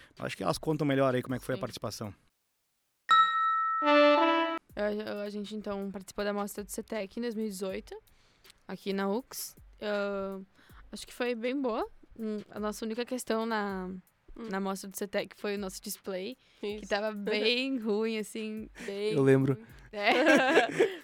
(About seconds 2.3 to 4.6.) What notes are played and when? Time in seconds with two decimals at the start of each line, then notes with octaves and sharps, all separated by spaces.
3.09 E6 A#6
3.83 D4
4.17 E4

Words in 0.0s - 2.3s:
Acho que elas contam melhor aí como é que foi a participação.